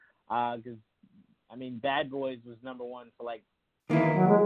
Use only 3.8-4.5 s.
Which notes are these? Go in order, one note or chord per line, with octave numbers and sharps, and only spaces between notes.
D#3 E3 A#3 E4
F#3
G#3